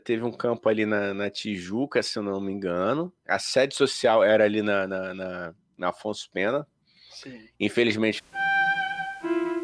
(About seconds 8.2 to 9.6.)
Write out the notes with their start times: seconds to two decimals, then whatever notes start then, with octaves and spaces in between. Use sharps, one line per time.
8.36 G5
9.22 E4 F4